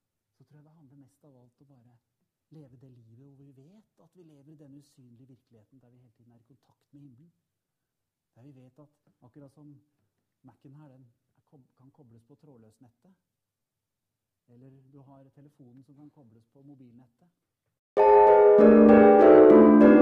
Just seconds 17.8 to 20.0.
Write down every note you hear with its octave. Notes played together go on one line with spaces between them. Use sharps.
G#4 C5 D#5 F#5 A5
G#4 B4 D#5
A3 D4 G4 A#4 D5
G#4 B4 D5 G5
D#4 F#4 A4 C5 E5
A3 D4 F4
C4 D#4 G4 B4 D5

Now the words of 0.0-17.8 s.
så tror jeg det handler mest av alt å bare leve det livet hvor vi vet at vi lever i denne usynlige virkeligheten der vi hele tiden er i kontakt med himmelen. Der vi vet at akkurat som Mac-en her, den kan kobles på trådløsnettet. Eller du har telefonen som kan kobles på mobilnettet.